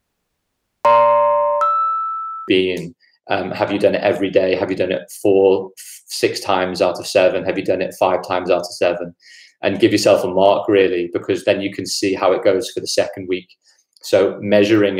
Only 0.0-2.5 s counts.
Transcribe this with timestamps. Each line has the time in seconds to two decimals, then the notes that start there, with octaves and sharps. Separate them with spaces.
0.85 D5 A#5 C6
1.61 E6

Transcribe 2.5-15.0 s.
been. Um, have you done it every day? Have you done it four, six times out of seven? Have you done it five times out of seven? And give yourself a mark really, because then you can see how it goes for the second week. So measuring